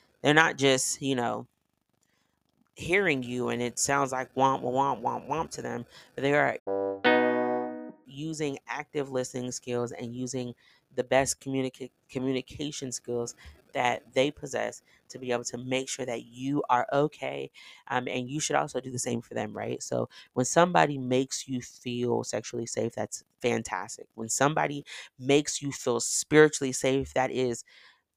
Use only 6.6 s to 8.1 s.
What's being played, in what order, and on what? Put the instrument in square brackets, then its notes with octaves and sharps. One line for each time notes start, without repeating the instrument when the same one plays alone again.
[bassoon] G2
[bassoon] B2 [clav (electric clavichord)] B3 D#4